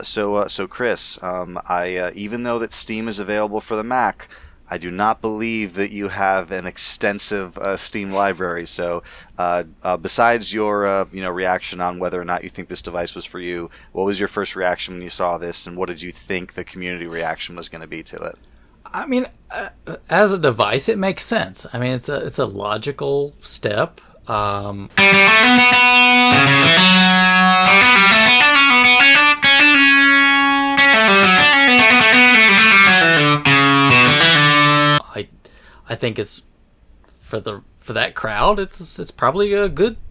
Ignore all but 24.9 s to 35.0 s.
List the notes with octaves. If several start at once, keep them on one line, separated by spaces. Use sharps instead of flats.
G3
G3
A3
B3
B3
B3
C#3
C#3
E3
F#3
G3
B3
G3
A3
B3
D4
C#4
B3
B3
C#4
D4
C#4
D4
C#4
C#4
A3
G3
F#3
D4
C#4
B3
A3
B3
A3
B3
A3
G3
A3
G3
F#3
E3
D3
C#3
B2
D3
E3
D3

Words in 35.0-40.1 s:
I I think it's for the for that crowd. It's it's probably a good